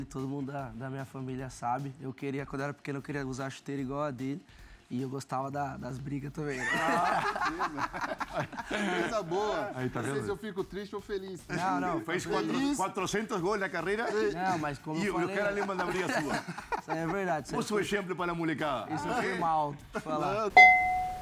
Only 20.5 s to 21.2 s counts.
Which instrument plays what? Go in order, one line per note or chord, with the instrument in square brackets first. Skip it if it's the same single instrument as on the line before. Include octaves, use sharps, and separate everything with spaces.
[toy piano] F#5